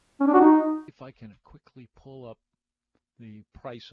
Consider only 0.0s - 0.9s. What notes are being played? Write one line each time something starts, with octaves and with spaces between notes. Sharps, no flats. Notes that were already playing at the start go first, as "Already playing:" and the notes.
C#4
D4
F#4
D#4